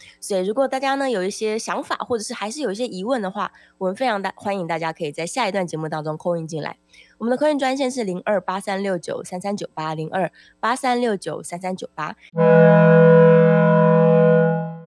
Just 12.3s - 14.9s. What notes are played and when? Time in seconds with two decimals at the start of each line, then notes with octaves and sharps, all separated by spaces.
12.36 E3 G#3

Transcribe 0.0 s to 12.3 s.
所以，如果大家呢有一些想法，或者是还是有一些疑问的话，我们非常大欢迎大家可以在下一段节目当中扣印进来。我们的扣印专线是零二八三六九三三九八零二八三六九三三九八，